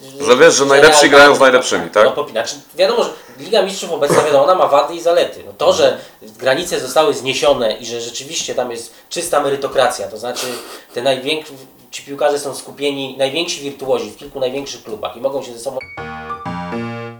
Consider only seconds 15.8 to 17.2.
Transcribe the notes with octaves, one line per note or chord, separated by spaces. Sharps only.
C#7
D#2
D6
F2
A#2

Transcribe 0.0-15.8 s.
Że wiesz, że najlepsi grają z najlepszymi, tak? No, popi- znaczy, wiadomo, że Liga Mistrzów obecnie wiadomo, ona ma wady i zalety. No to, że granice zostały zniesione i że rzeczywiście tam jest czysta merytokracja, to znaczy te najwięksi ci piłkarze są skupieni, najwięksi wirtuozi w kilku największych klubach i mogą się ze sobą